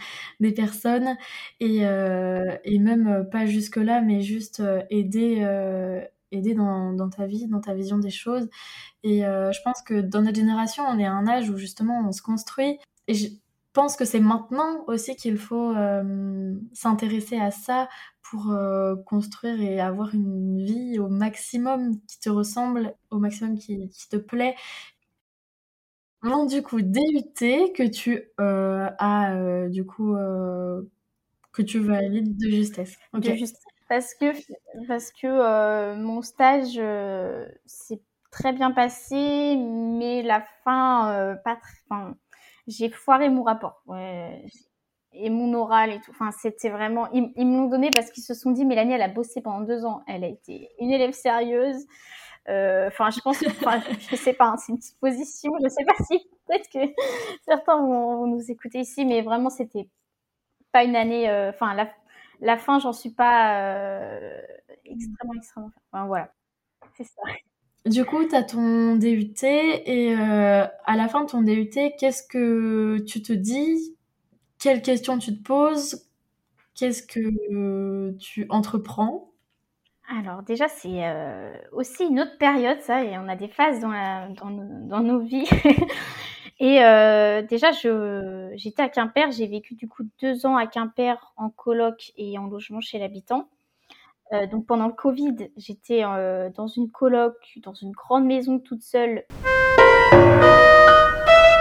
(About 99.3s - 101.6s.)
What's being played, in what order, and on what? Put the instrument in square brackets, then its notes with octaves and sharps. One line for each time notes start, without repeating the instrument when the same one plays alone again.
[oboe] C5
[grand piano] A#4 C5 [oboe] B5
[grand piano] G1 A#2 C#5
[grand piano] B4 [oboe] D#5
[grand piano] F#6
[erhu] E5 [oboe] E6